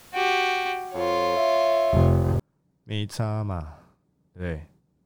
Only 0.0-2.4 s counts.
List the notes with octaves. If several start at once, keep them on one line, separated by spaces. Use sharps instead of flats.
F#4 G4
F2 F4 C#5
E5
F1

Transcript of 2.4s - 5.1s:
没差嘛，对？